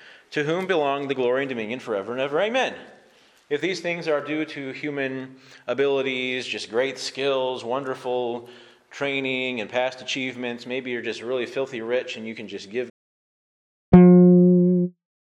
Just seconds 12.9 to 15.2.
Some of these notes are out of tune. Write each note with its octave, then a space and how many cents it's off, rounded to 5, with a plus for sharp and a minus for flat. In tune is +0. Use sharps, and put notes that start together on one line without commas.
F3 +40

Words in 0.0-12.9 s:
to whom belong the glory and dominion forever and ever. Amen. If these things are due to human abilities, just great skills, wonderful training, and past achievements, maybe you're just really filthy rich and you can just give,